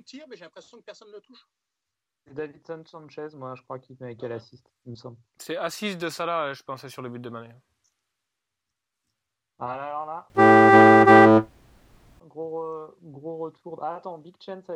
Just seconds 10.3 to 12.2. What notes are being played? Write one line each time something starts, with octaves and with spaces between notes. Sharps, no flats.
A2 G4
A2
A2 G4